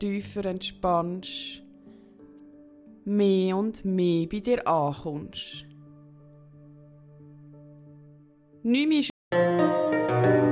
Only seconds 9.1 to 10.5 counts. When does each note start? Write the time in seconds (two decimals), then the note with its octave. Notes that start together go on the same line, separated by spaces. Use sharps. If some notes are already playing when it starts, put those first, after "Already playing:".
9.32 F3
9.59 D#4
9.92 A#4
10.09 B2
10.24 G2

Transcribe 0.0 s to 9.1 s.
tiefer entspannst, mehr und mehr bei dir ankommst. Nichts